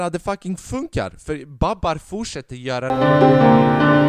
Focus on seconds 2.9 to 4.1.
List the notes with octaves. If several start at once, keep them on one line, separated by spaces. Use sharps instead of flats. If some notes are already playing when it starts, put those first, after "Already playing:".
Already playing: C3 C4
D3 D4
C3 C4
A#2 A#3
D3 D4